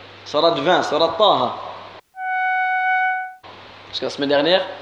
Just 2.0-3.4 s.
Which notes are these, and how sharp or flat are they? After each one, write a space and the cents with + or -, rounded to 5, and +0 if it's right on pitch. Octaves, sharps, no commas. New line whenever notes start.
F#5 +10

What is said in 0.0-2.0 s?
Surat 20, Surat Taha.